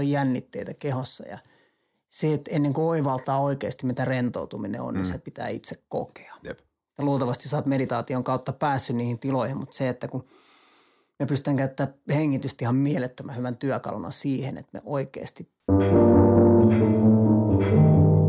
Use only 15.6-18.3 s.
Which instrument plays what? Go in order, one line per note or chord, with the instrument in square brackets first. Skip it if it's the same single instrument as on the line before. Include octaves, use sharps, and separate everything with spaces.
[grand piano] G2
F3 A#3 D4
G2
F3 A#3 D4
A2
A3 D#4
A2
A3 D#4
G2
D#3 A3
G2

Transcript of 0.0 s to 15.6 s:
on jännitteitä kehossa. Ja se, että ennen kuin oivaltaa oikeasti, mitä rentoutuminen on, mm. niin se pitää itse kokea. Jep. Ja luultavasti sä oot meditaation kautta päässyt niihin tiloihin, mutta se, että kun me pystytään käyttämään hengitystä ihan mielettömän hyvän työkaluna siihen, että me oikeasti,